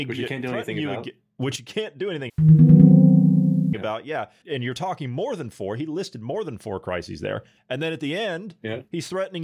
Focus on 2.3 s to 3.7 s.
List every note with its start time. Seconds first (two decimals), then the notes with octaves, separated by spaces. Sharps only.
2.38 D#3
2.49 E3
2.59 B3
2.69 F#3
2.80 C4